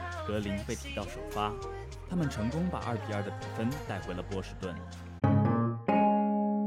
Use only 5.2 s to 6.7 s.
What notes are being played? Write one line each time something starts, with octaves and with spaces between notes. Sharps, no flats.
G#2 C#3
A#2
G#3 C#4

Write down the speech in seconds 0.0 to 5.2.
格林被提到首发，他们成功把二比二的比分带回了波士顿，